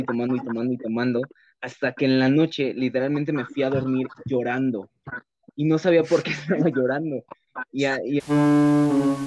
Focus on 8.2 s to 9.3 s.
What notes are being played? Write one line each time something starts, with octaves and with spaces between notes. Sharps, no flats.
D3
C#3
C#3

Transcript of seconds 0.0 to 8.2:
tomando y tomando y tomando hasta que en la noche literalmente me fui a dormir llorando y no sabía por qué estaba llorando. Y, y